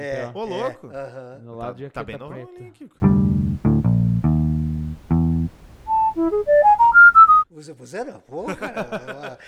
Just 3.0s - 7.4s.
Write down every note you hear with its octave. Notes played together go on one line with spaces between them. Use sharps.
F1 D2 G3
D2 A2
A#1
D#2
E2
A5
E4
G#4
D5
G#5
A#5
F6
E6
D#6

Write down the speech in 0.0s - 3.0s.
É. então. Ô, louco. Aham. No lado de Tá, jaqueta tá bem preta. ali, Kiko.